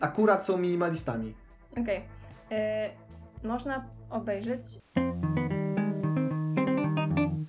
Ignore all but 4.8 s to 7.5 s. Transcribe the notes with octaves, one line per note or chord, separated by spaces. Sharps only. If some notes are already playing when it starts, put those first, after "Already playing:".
F2 C4
D#3
B3
G3
D#3 G#3
D#3
C4
D#3
G3 C4
C4
D4
D#3
D#4
F2
D4